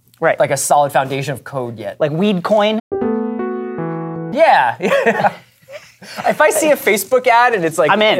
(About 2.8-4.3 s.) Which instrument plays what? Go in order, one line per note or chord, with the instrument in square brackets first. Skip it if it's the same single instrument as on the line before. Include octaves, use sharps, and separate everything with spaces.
[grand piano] G4
[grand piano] A3 A4 [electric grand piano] B3
[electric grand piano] F#4
E3
E3